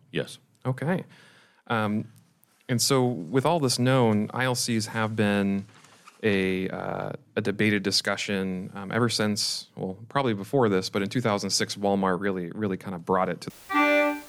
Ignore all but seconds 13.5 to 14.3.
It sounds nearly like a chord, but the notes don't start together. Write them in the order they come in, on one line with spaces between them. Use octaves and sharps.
G4 D4 D5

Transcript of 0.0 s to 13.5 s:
Yes. Okay. Um, and so, with all this known, ILCs have been a uh, a debated discussion um, ever since. Well, probably before this, but in 2006, Walmart really really kind of brought it to